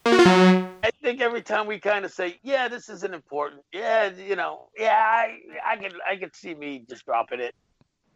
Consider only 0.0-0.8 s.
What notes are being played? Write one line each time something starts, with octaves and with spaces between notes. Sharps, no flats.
A#3
F#4
F4
F#3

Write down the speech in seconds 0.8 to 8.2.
I think every time we kind of say, "Yeah, this isn't important," yeah, you know, yeah, I, I can, I can see me just dropping it.